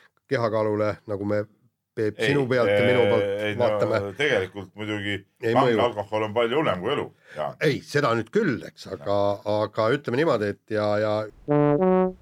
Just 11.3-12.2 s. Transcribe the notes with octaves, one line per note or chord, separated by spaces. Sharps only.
D3
F#3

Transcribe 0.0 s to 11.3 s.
kehakaalule, nagu me Peep sinu pealt ja minu poolt ei, vaatame no,. tegelikult muidugi kange alkohol on palju hullem kui õlu. ei, seda nüüd küll, eks, aga, aga ütleme niimoodi, et ja, ja